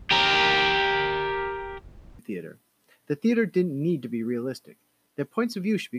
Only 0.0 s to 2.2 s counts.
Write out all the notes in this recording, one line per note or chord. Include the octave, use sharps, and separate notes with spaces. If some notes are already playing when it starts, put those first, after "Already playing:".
G4 A#4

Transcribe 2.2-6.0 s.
theater. The theater didn't need to be realistic, that points of view should be